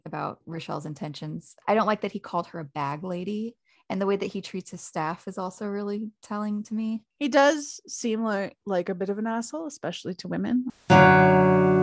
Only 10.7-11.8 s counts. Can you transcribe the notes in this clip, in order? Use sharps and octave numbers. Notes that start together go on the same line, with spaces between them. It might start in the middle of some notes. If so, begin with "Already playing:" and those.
F#2 D3 F#3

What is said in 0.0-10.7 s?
about Rochelle's intentions. I don't like that he called her a bag lady. And the way that he treats his staff is also really telling to me. He does seem like like a bit of an asshole, especially to women.